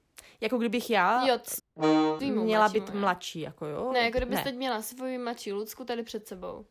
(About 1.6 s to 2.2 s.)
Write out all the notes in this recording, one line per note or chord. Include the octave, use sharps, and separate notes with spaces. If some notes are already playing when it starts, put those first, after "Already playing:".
D#3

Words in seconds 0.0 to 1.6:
Jako kdybych já Jo,